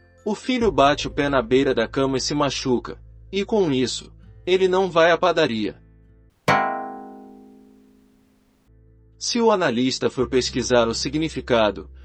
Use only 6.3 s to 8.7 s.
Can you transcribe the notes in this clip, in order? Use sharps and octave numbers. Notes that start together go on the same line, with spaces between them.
G#3 A#3 C4 E4 F#4 D#5